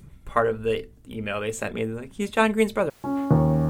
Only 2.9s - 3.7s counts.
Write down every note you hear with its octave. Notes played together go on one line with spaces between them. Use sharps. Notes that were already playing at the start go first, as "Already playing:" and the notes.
C#4
D#2